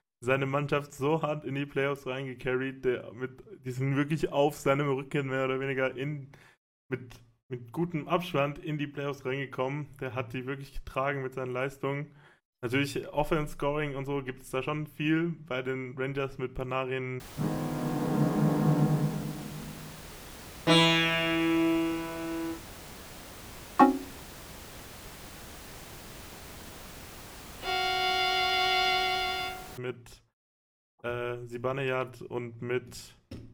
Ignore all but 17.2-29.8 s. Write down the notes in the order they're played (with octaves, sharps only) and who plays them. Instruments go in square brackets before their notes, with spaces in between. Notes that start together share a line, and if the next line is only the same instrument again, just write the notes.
[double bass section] D3 D#3 F3 G#3 B3
[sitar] E3 E4
[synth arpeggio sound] C4 C#4 D#4 F#4
[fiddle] F#4 F5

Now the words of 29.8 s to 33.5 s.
mit äh, Zibanejad und mit